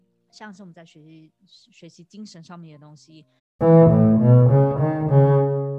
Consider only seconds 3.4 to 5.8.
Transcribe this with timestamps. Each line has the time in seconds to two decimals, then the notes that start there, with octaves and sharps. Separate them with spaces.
3.61 E3
3.90 A2
4.20 B2
4.50 C#3
4.80 D#3
5.10 C#3